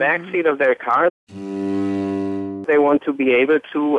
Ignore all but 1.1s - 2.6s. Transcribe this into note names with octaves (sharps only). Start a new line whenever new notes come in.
G2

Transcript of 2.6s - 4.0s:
They want to be able to.